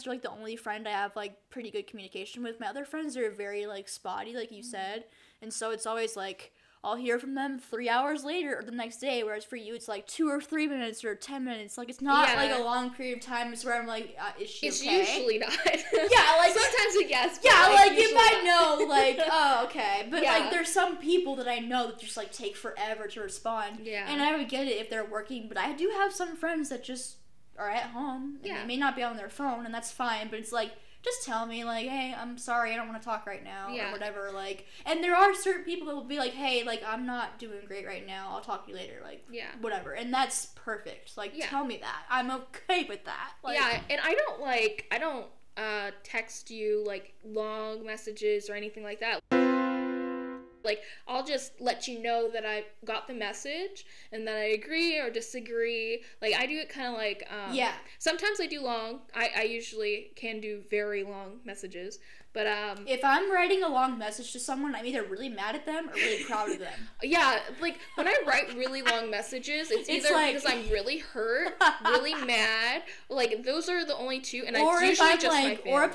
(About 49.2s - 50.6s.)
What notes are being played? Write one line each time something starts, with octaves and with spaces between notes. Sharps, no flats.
C4 F4 B4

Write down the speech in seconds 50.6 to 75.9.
Like I'll just let you know that I got the message and that I agree or disagree. Like I do it kind of like um, Yeah. Sometimes I do long. I I usually can do very long messages, but um if i'm writing a long message to someone i'm either really mad at them or really proud of them Yeah, like when I write really long messages, it's, It's either like- because I'm really hurt, really mad. Like those are the only two, and or it's if I'm just like, or if.